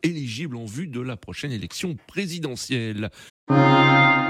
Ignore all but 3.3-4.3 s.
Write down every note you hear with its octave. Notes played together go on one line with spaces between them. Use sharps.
C#3 C4 D#4 F4 F5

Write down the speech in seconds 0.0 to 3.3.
éligible en vue de la prochaine élection présidentielle.